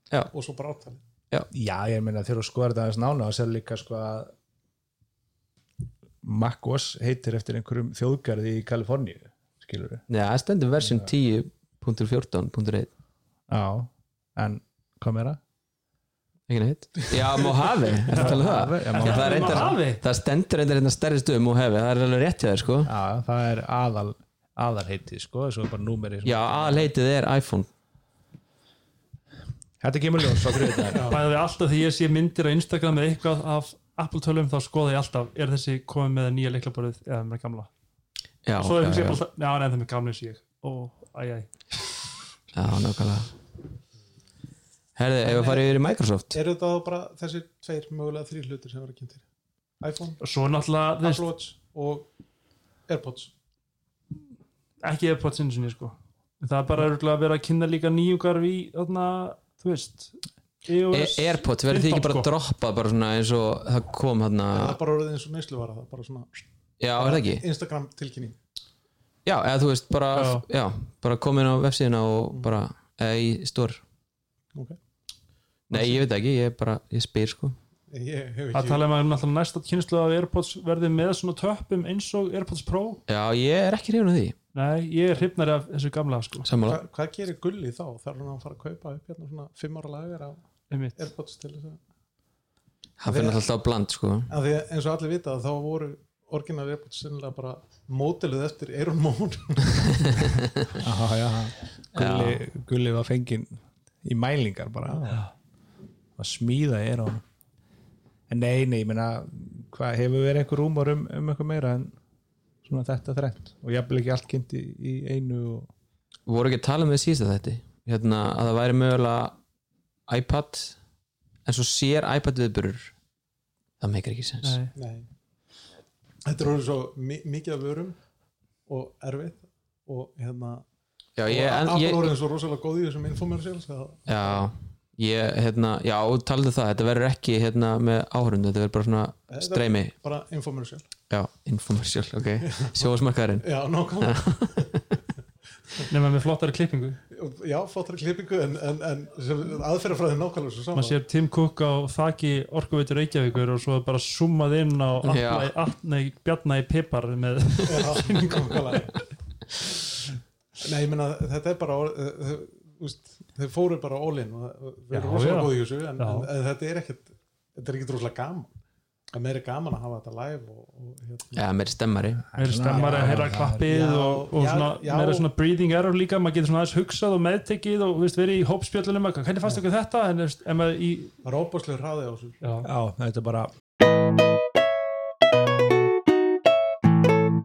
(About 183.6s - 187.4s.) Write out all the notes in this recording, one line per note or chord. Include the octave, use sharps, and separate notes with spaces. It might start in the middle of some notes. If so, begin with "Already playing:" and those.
A2 E3 B4 D#5
B4 D#5
C#5 E5
E5
B2 B4 D#5
C#5
B4
F#4 A4
D#4 F#4
C#5 E5
A2 E3
B4
A4 C#5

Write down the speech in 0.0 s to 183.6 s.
Já. og svo bara ortali Já, ég meina þegar þú skoðar þetta aðeins nána og sér líka sko að MacOS heitir eftir einhverjum þjóðgarði í Kaliforníu skilur við Já, það stendur version 10.14.1 Já, en hvað meira? ekki neitt. Já, Mojave, er það að tala um það? Já, Já, það, er reyndar, Mojave? það stendur hérna stærri stöðum Mojave, það er alveg rétt hjá þér sko. Já, það er aðal aðal heitið sko, þessu er bara númeri sem- Já, aðleitið er iPhone Þetta kemur ljós á þriðjudaginn. bæði við alltaf því ég sé myndir á Instagram með eitthvað af Apple tölum þá skoða ég alltaf er þessi komið með nýja leiklaborðið eða með gamla? Já, svo já, er þessi já, alltaf, já, neða það með gamla og ég. Ó, æj, æj já, nákvæmlega. Herði, ef við farið yfir í Microsoft? Eru þetta þá bara þessir tveir mögulega þrý hlutir sem verða kynntir? iPhone, og svo náttúrulega, Apple Watch og Airpods. Ekki Airpods einu sinni sko. En það er bara örugglega að vera að kynna líka nýjúkar í þarna, þú veist e iOS Airpods, verður þið ekki 15, bara sko. droppað bara svona eins og það kom hann það er bara orðið eins og neysluvara það er bara svona Já, er það ekki? Instagram tilkynning Já, eða þú veist, bara, Já. já, bara komin á vefsíðina og bara, eða í stór Ok. Nei, ég veit ekki, ég bara, ég spyr sko að ekki tala um að náttúrulega næsta kynslu af Airpods verði með svona töppum eins og Airpods Pro. Já, ég er ekki hrifun af því. Nei, ég er hrifnari af þessu gamla sko. Hva, hvað gerir gulli þá? þarf hann að fara að kaupa upp hérna svona fimm ára lagar af einmitt. Airpods til þess að það finnast alltaf bland sko. að því að eins og allir vita þá voru orginal Airpods sennilega bara mótiluð eftir Aaron Moon Aha, já, gulli, gulli var fenginn í mælingar bara. Að smíða er hann en nei, nei, ég meina hvað hefur verið einhver rúmar um, um eitthvað meira en svona þetta þrennt? Og jafnvel ekki allt kynnt í, í einu og voru ekki að tala um því síðast þetta hérna, að það væri mögulega iPad en svo sér iPad viðburur það meikar ekki sens. Nei. Nei. þetta er orðið svo mi mikið af vörum og erfið og hérna já, og ég, en, Apple ég, orðið svo rosalega góð í þessum infomercials að já, ég hérna, já, talaðu það þetta verður ekki hérna með áhörund þetta verður bara svona streymi. bara infomercial. Já, infomercial, ok, sjóðsmarkaðurinn já, nákvæmlega. Nema með flottari klippingu. Já, fóttar klippingu en, en, en aðferðafræði nákvæmlega svo sama. Maður sér Tim Cook á þaki orkuveitur Reykjavíkur og svo bara summað inn á í Pipar með nákvæmlega. Nei, ég meina þetta er bara eh, þau- þú veist, þau fóru bara all-in og erum Já, rosalega já. góð í þessu en, Já. en, en þetta er ekkert þetta er ekkert rosalega gaman það er meiri gaman að hafa þetta live og, og hérna. já, meiri stemmari meira stemmar að heyra klappið Já, og, og já, svona, já. meira svona breathing error líka maður getur svona aðeins hugsað og meðtekið og veist, verið í hópspjöllunum hvernig fannst ykkur þetta en maður í það er óbúslega hraði á þessu já, já, þetta er bara,